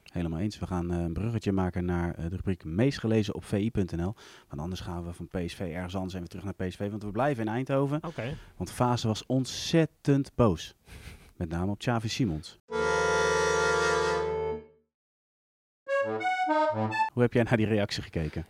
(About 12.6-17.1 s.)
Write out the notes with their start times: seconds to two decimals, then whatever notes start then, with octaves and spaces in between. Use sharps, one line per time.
12.71 D#2 F3 A#3 A4 B4
15.88 C#5
16.02 A2
16.20 F#5
16.49 D#4
16.71 A2
16.91 A5